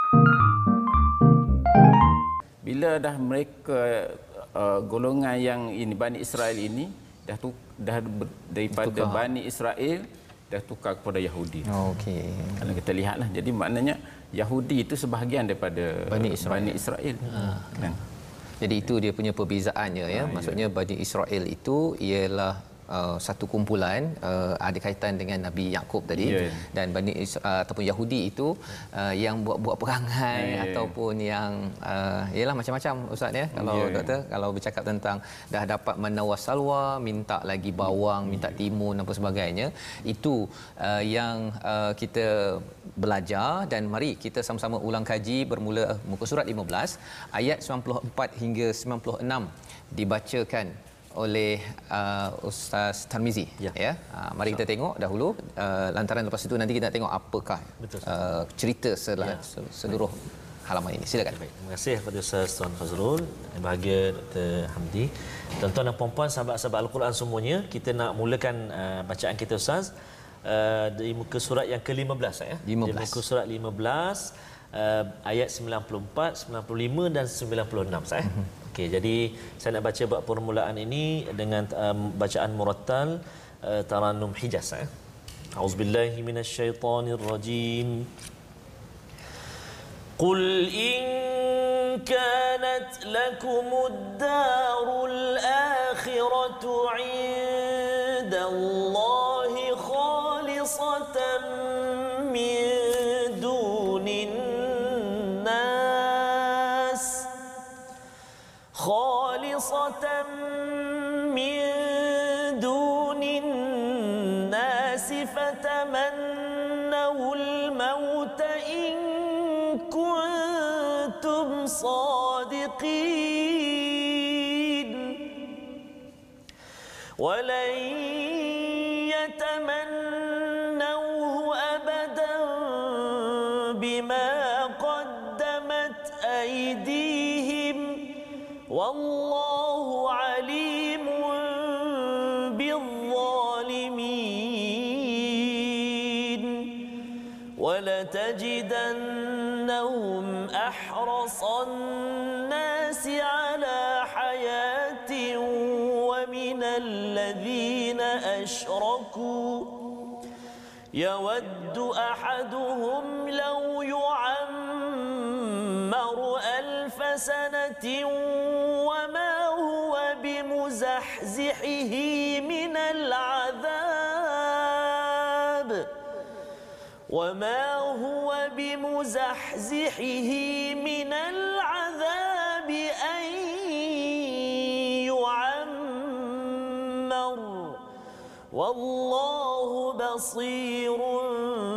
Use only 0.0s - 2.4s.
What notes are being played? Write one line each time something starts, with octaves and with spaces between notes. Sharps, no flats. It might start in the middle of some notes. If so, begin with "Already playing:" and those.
Already playing: D#6
C3 D#3 A#3
F6
D#6
G#2 D6
G3 A#3
C6
D2 D6
C3 D#3 A#3
C2
F5
C3 D#3 G#3 G5
G#5
A#5
D#2 C6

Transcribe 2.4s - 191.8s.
bila dah mereka uh, golongan yang ini Bani Israel ini dah tu, dah ber- daripada. Bani Israel dah tukar kepada Yahudi Okey. kalau kita lihatlah jadi maknanya Yahudi itu sebahagian daripada Bani Israel. Bani Israel. Kan? Jadi itu dia punya perbezaannya ya. Maksudnya Bani Israel itu ialah uh, satu kumpulan uh, ada kaitan dengan Nabi Yakub tadi Ya. dan Bani uh, ataupun Yahudi itu uh, yang buat-buat perangai Ya, ya, ya. ataupun yang uh, ialah macam-macam ustaz ya kalau ya. doktor kalau bercakap tentang dah dapat menawas salwa minta lagi bawang minta timun apa sebagainya itu uh, yang uh, kita belajar dan mari kita sama-sama ulang kaji bermula muka surat 15 ayat 94 hingga 96 dibacakan oleh uh, Ustaz Tarmizi Ya. ya. Uh, mari kita tengok dahulu uh, lantaran lepas itu nanti kita nak tengok apakah Betul. uh, cerita selah, Ya. seluruh halaman ini. Silakan. Baik, terima kasih kepada Ustaz Tuan Fazrul yang bahagia Dr. Hamdi. Tuan-tuan dan puan-puan sahabat-sahabat Al-Quran semuanya, kita nak mulakan uh, bacaan kita Ustaz uh, di muka surat yang ke-15 ya. 15. Di muka surat 15 uh, ayat 94, 95 dan 96 Ustaz. Mhm. Okey, jadi saya nak baca bab permulaan ini dengan um, bacaan murattal uh, Tarannum Hijaz ya. Auzubillahi minasyaitonirrajim. قل إن كانت لكم الدار الآخرة عند يود أحدهم لو يعمر ألف سنة وما هو بمزحزحه من العذاب وما هو بمزحزحه من العذاب والله بصير